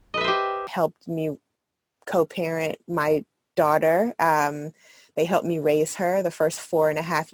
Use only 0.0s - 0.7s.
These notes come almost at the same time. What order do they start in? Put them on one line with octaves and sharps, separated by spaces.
D#5 B4 E5 C5 G4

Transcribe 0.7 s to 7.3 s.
helped me co-parent my daughter. Um, they helped me raise her the first four and a half